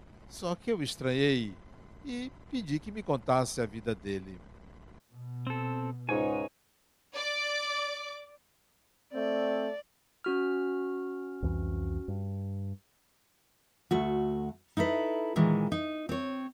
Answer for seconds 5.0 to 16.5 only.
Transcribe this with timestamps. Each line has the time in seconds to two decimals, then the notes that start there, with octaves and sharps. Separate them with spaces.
5.12 B2
5.47 C4 A4
6.09 C#2 G#2 D#4 C#5 G#5
7.15 D5 D6
9.14 A3 C4 D5
10.24 C#4 F#4 F6
11.42 C2 F2 E3
12.08 G2
13.91 D2 A3 F#4
14.77 D#4 E4 A4 B4
15.36 A#2 D#3 E3 G#3
15.72 D#4
16.09 C4 C#5